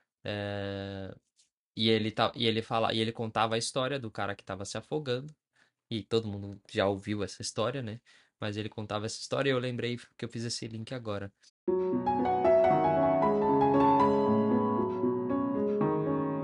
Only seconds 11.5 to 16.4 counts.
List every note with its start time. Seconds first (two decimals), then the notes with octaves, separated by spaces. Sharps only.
11.68 F#3
11.92 B2
12.06 G#5
12.19 B3
12.25 F#5
12.44 F#3 E5
12.64 F#5
12.70 D#3
12.84 G#5
12.96 C#4
13.02 G#5
13.22 G#3 B5
13.42 A5
13.49 C#3
13.61 G#5
13.74 C#4
13.80 A5
13.99 G#3 B5
14.26 A2
14.51 B3
14.78 F#3
15.03 B2
15.30 C#4
15.55 G#3
15.81 D#3
16.06 C#4